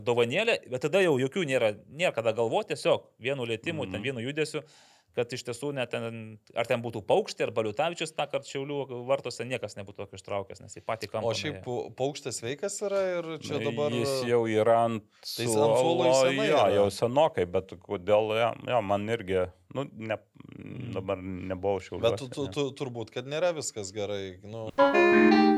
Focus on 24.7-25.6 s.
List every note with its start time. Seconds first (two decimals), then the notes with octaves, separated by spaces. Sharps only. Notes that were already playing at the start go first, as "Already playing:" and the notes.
24.79 C#4 B5
24.94 G#3 F4
25.12 A3 D#4 G#4
25.31 G4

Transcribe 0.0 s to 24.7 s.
dovanėlė, bet tada jau jokių nėra, nėra kada galvoti, tiesiog vienu lėtimu, mm -hmm. ten vienu judesiu. Kad iš tiesų net ten, ar ten būtų paukštė, ar baliutavičius tą kartą šiaulių vartose niekas nebūtų tokio ištraukęs, nes į patį kampą. O šiaip nuėjo. paukštis veikas yra ir čia dabar... Jis jau yra ant Tai jis ant suolo senai jo, jau senokai, bet kodėl, jo, jo man irgi, nu, ne, dabar nebuvau šiauliu. Bet tu, tu, tu, turbūt, kad nėra viskas gerai. Nu,